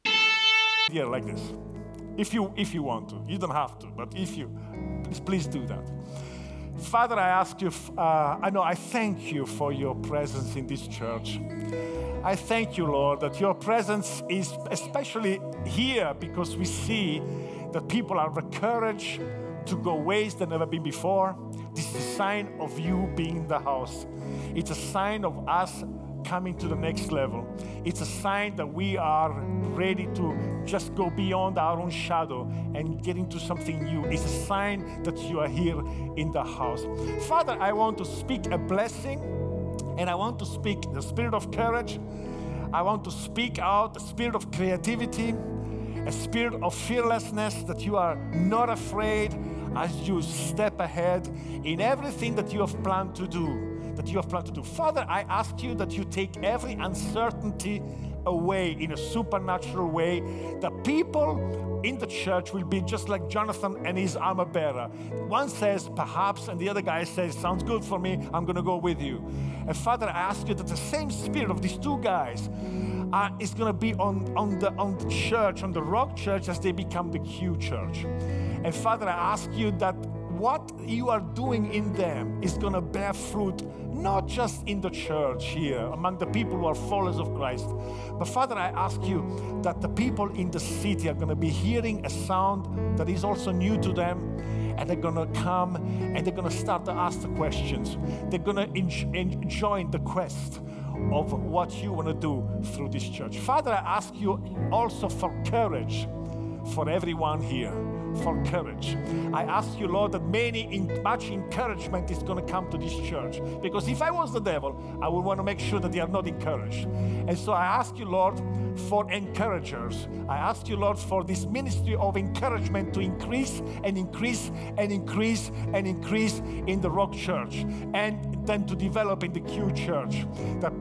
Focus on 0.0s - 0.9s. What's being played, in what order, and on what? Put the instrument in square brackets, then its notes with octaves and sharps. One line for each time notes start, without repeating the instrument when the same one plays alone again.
[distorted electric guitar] A4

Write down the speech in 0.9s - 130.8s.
the air like this. If you, if you want to. You don't have to, but if you, please, please do that. Father, I ask you, uh, I know, I thank you for your presence in this church. I thank you, Lord, that your presence is especially here because we see that people are encouraged to go ways that never been before. This is a sign of you being in the house. It's a sign of us coming to the next level. It's a sign that we are ready to just go beyond our own shadow and get into something new. It's a sign that you are here in the house. Father, I want to speak a blessing and I want to speak the spirit of courage. I want to speak out the spirit of creativity, a spirit of fearlessness that you are not afraid as you step ahead in everything that you have planned to do that you have planned to do. Father, I ask you that you take every uncertainty away in a supernatural way. The people in the church will be just like Jonathan and his armor bearer. One says, perhaps, and the other guy says, sounds good for me, I'm going to go with you. And Father, I ask you that the same spirit of these two guys uh, is going to be on, on, the, on the church, on the rock church, as they become the Q church. And Father, I ask you that what you are doing in them is going to bear fruit, not just in the church here, among the people who are followers of Christ, but Father, I ask you that the people in the city are going to be hearing a sound that is also new to them, and they're going to come and they're going to start to ask the questions. They're going to join the quest of what you want to do through this church. Father, I ask you also for courage for everyone here for courage. I ask you, Lord, that many in, much encouragement is going to come to this church. Because if I was the devil, I would want to make sure that they are not encouraged. And so I ask you, Lord, for encouragers. I ask you, Lord, for this ministry of encouragement to increase and increase and increase and increase in the Rock Church and then to develop in the Q Church. That